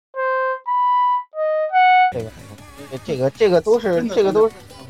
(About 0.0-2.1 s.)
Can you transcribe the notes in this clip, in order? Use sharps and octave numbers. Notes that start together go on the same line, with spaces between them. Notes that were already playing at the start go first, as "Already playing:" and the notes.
C5
B5
D#5
F#5